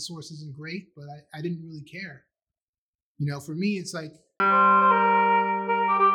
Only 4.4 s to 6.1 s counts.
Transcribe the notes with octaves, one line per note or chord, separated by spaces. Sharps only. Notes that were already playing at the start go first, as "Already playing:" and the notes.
Already playing: G3
C5
C5
A#4
A#4
G4
G4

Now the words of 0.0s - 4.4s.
source isn't great, but I, I didn't really care. You know, for me, it's like